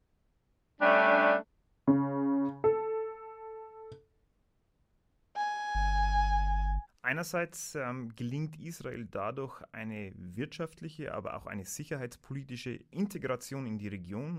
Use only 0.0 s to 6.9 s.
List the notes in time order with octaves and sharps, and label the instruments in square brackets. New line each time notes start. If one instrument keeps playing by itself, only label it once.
[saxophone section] G3 A3 C#4 D4
[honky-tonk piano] C#3
A4
[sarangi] G#5
[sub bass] G1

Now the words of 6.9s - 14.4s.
Einerseits ähm, gelingt Israel dadurch eine wirtschaftliche, aber auch eine sicherheitspolitische Integration in die Region